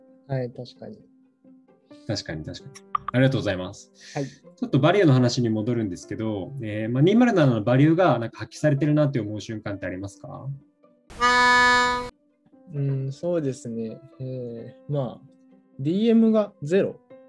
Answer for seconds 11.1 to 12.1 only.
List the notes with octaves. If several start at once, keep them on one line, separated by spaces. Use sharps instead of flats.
B3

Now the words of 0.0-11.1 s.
はい、確かに。確かに確かに。ありがとうございます。はい、ちょっとバリューの話に戻るんですけど、えーまあ、207のバリューがなんか発揮されてるなって思う瞬間ってありますか？